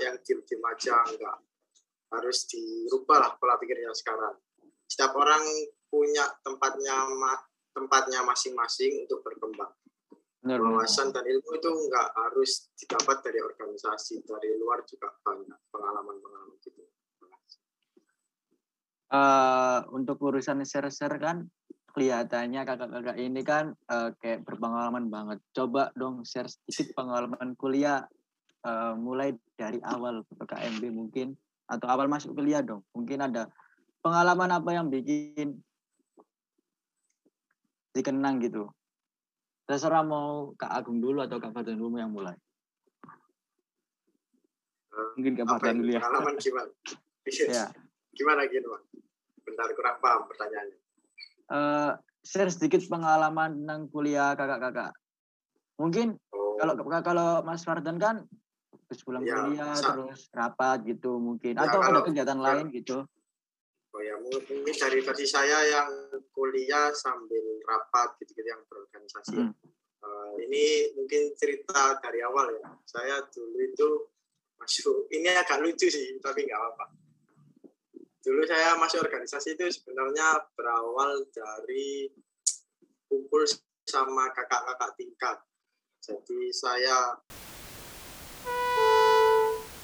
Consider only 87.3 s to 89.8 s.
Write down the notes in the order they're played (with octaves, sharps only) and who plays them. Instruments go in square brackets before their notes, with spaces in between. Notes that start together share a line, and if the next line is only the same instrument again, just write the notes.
[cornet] B4
[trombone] A4